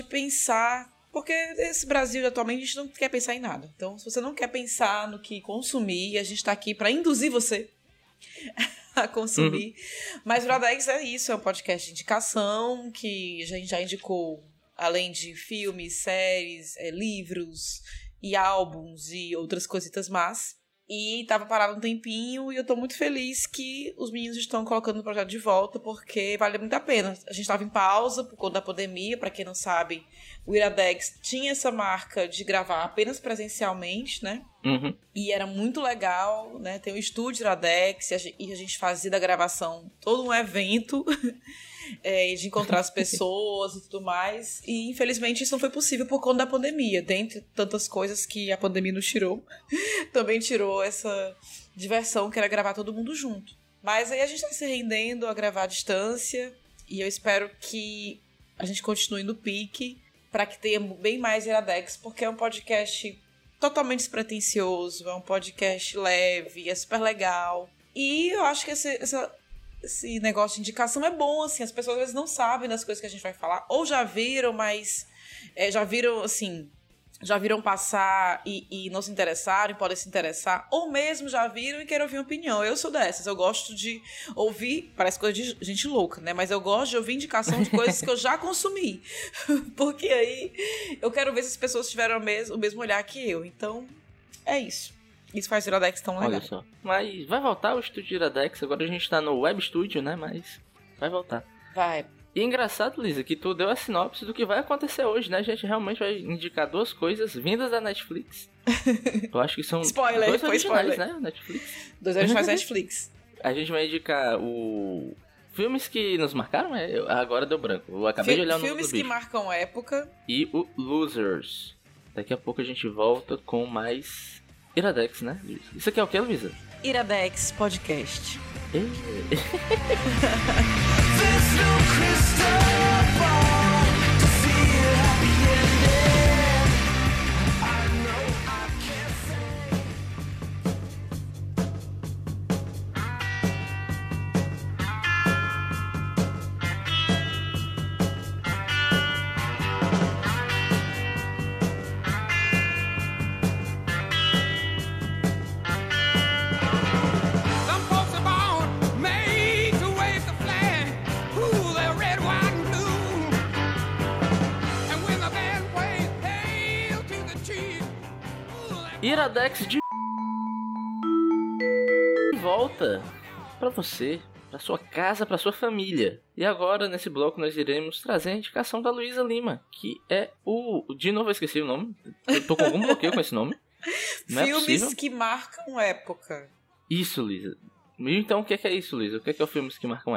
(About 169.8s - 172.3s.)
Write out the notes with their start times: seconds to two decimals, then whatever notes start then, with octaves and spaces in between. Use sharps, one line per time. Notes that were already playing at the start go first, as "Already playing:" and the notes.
Already playing: B5
169.91 A3
170.18 A3
170.47 A3
170.76 A3
171.03 E4
171.31 A3
171.59 A3 B4
171.88 E4 B4
172.16 E4 A4